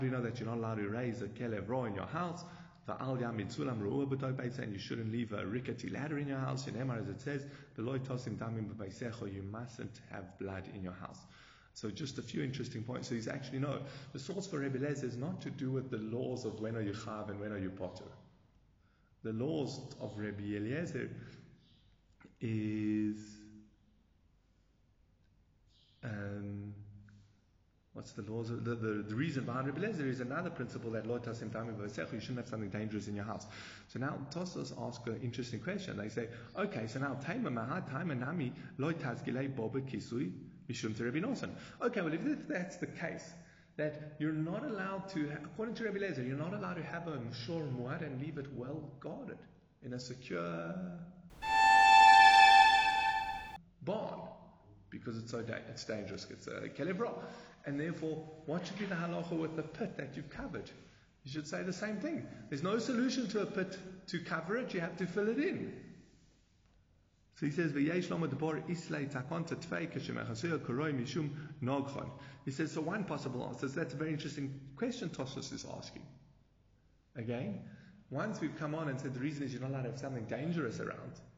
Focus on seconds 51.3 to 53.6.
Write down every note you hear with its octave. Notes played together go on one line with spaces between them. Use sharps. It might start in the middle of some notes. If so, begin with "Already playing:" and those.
G5 A5